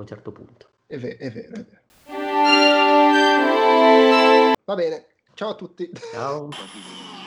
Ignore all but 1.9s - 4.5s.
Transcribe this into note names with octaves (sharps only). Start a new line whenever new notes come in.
D4 G4
F6
G6
C4 E4 A4
E6